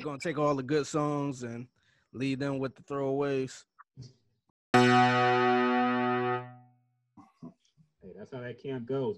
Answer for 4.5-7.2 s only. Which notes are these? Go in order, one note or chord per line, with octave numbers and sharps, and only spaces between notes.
B2 F#5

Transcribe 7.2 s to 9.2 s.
Hey, that's how that camp goes,